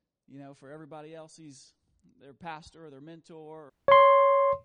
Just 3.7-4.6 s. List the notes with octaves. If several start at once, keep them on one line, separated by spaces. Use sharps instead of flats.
C#5 C6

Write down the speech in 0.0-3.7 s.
you know, for everybody else, he's their pastor or their mentor,